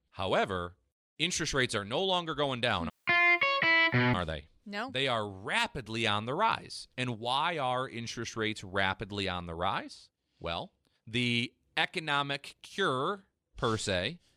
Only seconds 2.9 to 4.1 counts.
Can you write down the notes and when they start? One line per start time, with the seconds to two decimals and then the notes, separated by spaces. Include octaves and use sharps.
3.09 F4
3.43 C#5
3.63 E4
3.94 B2